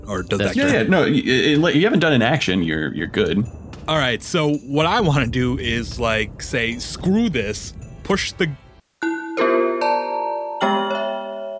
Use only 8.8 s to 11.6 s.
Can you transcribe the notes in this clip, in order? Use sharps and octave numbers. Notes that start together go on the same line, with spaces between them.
E4 F#6
B3 F4 G4 A#4 C5
D5 A5 A#5
G#3 B3 G4 G5 F6 F#7
C#5 E5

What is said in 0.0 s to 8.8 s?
Or does That's that? Yeah, count? yeah. No, you, you you haven't done an action. You're you're good. All right. So what I want to do is like say, screw this. Push the,